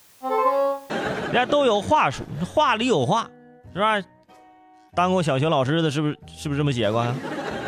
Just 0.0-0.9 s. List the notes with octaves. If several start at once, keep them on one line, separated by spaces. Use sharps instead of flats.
C4
A4
C5
C#4